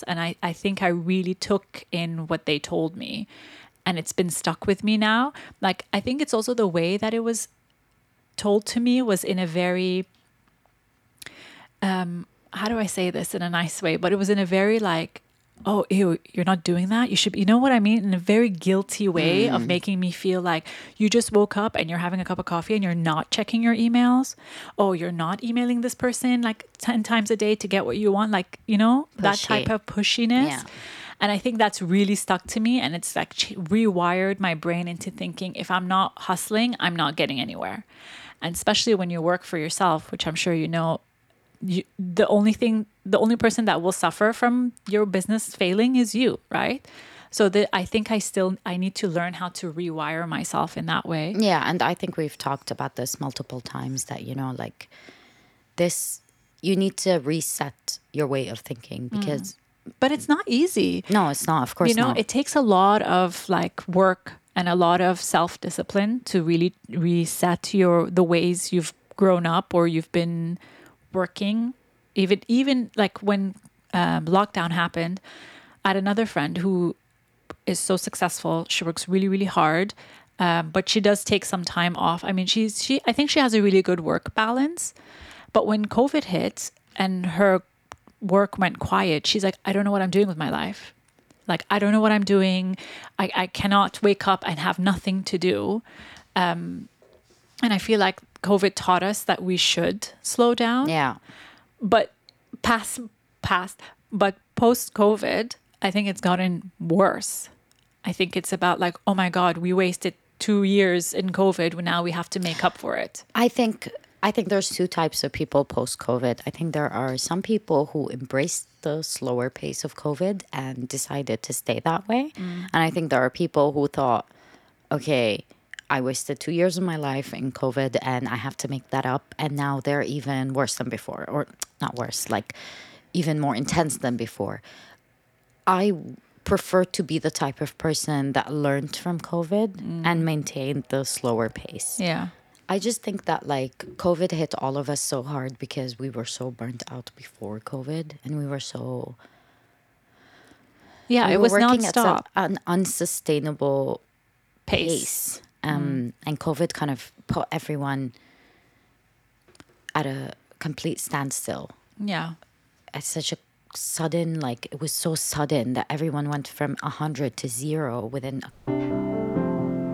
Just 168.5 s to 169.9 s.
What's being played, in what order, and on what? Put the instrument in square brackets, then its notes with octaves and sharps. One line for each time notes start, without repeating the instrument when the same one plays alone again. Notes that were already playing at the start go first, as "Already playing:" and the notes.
[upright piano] C3 [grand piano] D4
[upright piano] C2
A3
[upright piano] F3 [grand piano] C4
[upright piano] C3